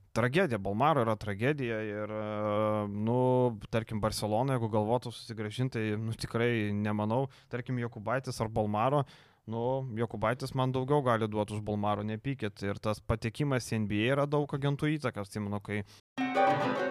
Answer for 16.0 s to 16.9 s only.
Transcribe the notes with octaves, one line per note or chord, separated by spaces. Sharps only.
C4 F#5
G#4 B4 C#5 D5 G5
B2 D3 D4 E4
F3 G#3 A#3 C4 B4
F#4 C5 C#5